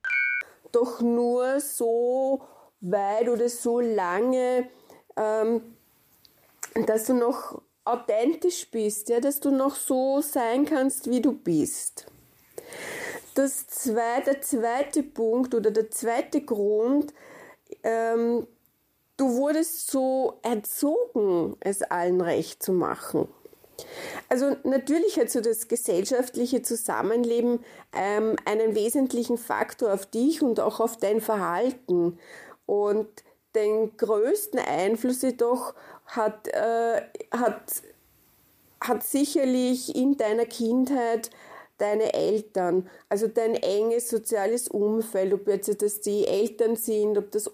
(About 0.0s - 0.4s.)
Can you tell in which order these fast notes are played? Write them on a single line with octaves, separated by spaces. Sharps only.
G6 F#6 D7 C#7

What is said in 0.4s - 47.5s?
doch nur so weit oder so lange, ähm, dass du noch authentisch bist, ja, dass du noch so sein kannst, wie du bist. Das zweite, der zweite Punkt oder der zweite Grund, ähm, du wurdest so erzogen, es allen recht zu machen. Also natürlich hat so das gesellschaftliche Zusammenleben ähm, einen wesentlichen Faktor auf dich und auch auf dein Verhalten. Und den größten Einfluss jedoch hat, äh, hat, hat sicherlich in deiner Kindheit deine Eltern, also dein enges soziales Umfeld, ob jetzt das die Eltern sind, ob das